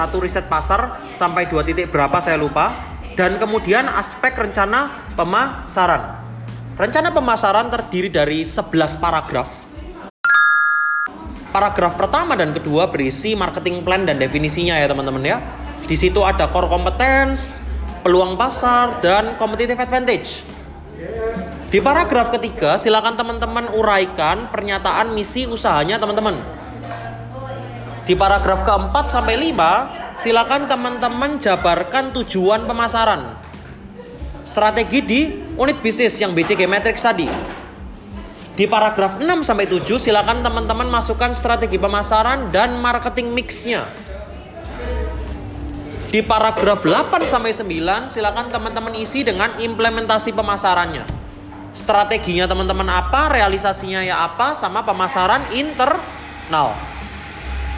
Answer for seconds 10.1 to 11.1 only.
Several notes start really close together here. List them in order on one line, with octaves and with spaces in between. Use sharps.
F6 G#6 D#6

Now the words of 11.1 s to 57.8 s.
Paragraf pertama dan kedua berisi marketing plan dan definisinya ya teman-teman ya. Di situ ada core competence, peluang pasar dan competitive advantage. Di paragraf ketiga, silakan teman-teman uraikan pernyataan misi usahanya teman-teman. Di paragraf keempat sampai lima, silakan teman-teman jabarkan tujuan pemasaran. Strategi di unit bisnis yang BCG Matrix tadi. Di paragraf 6 sampai 7 silakan teman-teman masukkan strategi pemasaran dan marketing mixnya. Di paragraf 8 sampai 9 silakan teman-teman isi dengan implementasi pemasarannya. Strateginya teman-teman apa, realisasinya ya apa, sama pemasaran internal.